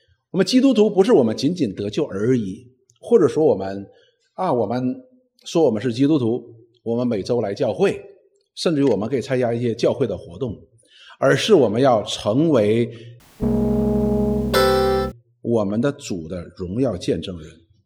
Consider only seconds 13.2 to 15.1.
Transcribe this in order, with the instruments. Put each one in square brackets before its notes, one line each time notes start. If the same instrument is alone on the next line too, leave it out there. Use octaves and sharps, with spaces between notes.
[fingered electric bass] C2 A#3 [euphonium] G#3
[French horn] G4 [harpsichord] A4 B4 C5